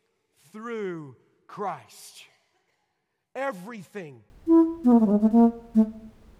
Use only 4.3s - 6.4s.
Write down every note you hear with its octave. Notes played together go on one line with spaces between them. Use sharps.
E4
B3
A#3
A3
G3
G#3
A3
A#3
A3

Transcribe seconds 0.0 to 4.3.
through Christ. Everything.